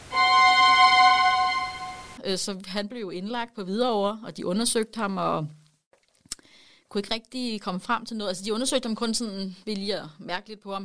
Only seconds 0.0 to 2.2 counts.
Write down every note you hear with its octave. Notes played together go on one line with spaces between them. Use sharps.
F#5 C6